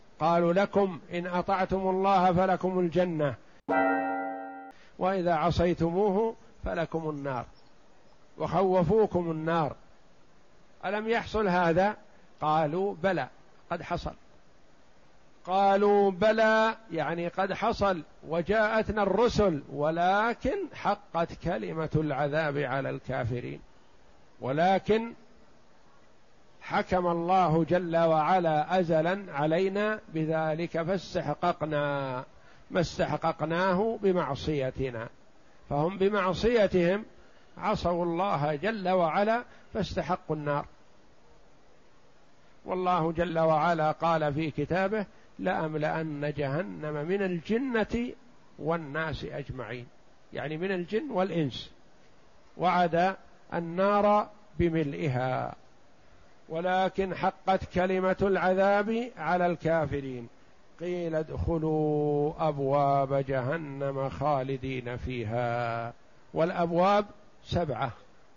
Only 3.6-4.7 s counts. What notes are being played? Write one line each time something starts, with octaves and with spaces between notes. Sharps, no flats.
C#4 A#4 E5 G5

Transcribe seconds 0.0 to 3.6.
قالوا لكم إن أطعتم الله فلكم الجنة